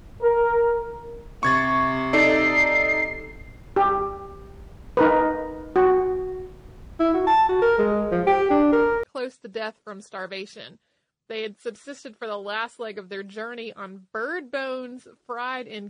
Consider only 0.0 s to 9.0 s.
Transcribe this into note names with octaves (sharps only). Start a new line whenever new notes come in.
A#4
C3 C#6 G#6 A6
D#4 A4 D5 C7
G4
D#4 A#4 B4
F#4
E4
F#4
A5
F#4
A#4
G#3
F3
G4
D4
A#4